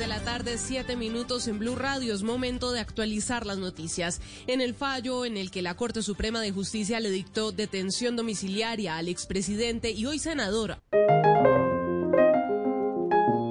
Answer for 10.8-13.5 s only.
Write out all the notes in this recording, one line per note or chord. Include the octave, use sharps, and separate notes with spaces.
G#3 D#5
D#3 F5
G#3 G#5
F5
C2 C5
F2 C5
F2
F3
D#4
C5
C4 D#5
C4 F5
G#3
C4
G#3
F3
G#3 G#5
A#2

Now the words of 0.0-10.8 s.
de la tarde, 7 minutos en Blue Radio. Es momento de actualizar las noticias. En el fallo en el que la Corte Suprema de Justicia le dictó detención domiciliaria al expresidente y hoy senador